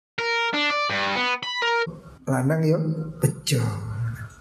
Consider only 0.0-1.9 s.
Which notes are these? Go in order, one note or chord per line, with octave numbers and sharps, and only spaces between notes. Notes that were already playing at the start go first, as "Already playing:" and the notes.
A#4
D4
D5
G2
B3
B5
A#4